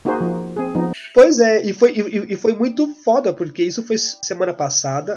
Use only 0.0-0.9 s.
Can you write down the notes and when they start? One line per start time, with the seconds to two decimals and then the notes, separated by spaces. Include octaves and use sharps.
0.05 A#3 D#4 F#4 G#4 C5
0.21 F3 A#3
0.57 C4 G#4
0.75 F3 B3 D#4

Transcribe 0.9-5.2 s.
Pois é, e foi, e, e foi muito foda, porque isso foi semana passada.